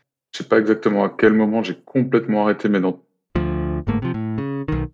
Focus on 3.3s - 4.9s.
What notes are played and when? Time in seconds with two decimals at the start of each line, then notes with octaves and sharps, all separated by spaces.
3.35 D2 F3
3.87 G1 G#2 A3 A#3
4.02 C3 F3
4.14 A2
4.38 C#3
4.68 B1 D#3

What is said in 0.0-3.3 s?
Je sais pas exactement à quel moment j'ai complètement arrêté, mais dans